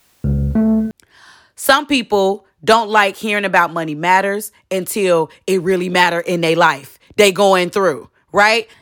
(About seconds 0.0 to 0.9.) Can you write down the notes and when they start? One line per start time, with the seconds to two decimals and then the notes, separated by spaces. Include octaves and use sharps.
0.24 C#2
0.55 A3